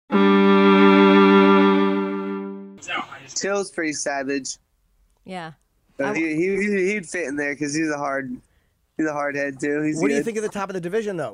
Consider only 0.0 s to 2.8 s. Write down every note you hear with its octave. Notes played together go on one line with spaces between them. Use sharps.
G3 D4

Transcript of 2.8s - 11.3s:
Till's pretty savage. Yeah. But he, he, he'd fit in there because he's a hard, he's a hard head too. He's What do you think of the top of the division, though?